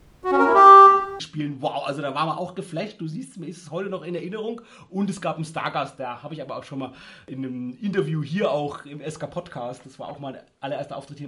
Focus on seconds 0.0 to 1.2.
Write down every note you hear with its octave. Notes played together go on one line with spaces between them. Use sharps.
F#4
C#4
A#4
E4
G4